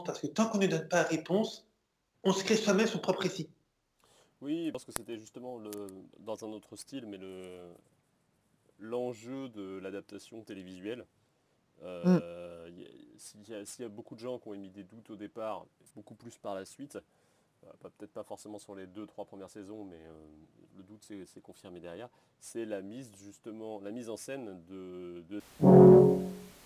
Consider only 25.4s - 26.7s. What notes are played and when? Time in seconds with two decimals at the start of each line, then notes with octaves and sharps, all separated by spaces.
25.60 D2 C#3 F#3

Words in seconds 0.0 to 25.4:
Parce que tant qu'on ne donne pas la réponse, on se crée soi-même son propre récit. Oui, parce que c'était justement le, dans un autre style, mais le, l'enjeu de l'adaptation télévisuelle. Euh, mm. S'il y, a beaucoup de gens qui ont émis des doutes au départ, beaucoup plus par la suite, euh, peut-être pas forcément sur les deux, trois premières saisons, mais euh, le doute s'est confirmé derrière, c'est la mise justement, la mise en scène de, de